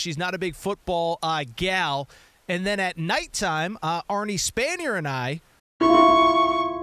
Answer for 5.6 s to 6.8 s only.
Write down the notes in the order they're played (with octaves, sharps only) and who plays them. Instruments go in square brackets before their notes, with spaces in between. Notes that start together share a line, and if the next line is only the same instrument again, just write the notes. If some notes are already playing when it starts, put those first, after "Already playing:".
[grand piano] E4 [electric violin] C#6
[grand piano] F4
E4
F4